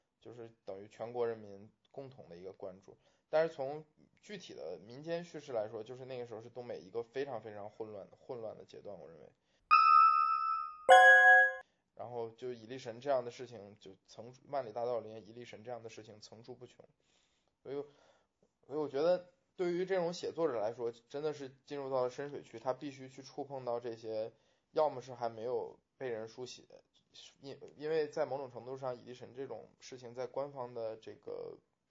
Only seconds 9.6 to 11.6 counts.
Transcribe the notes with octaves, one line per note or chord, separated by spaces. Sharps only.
D#6 E6
C5 F#5 G#6